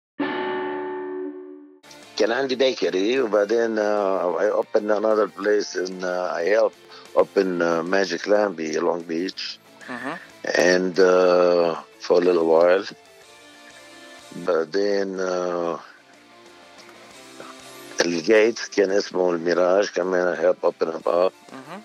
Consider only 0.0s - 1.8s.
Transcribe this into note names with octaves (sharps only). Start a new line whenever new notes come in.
D4 F#4 C#5 F#5 A5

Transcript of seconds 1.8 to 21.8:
كان عندي بيكري وبعدين اي اوبن انذر بليس ان اي هيلب اوبن ماجيك لاند لونج بيتش اند فور ليتل وايل بعدين آه، الجيت كان اسمه الميراج كمان up مهم.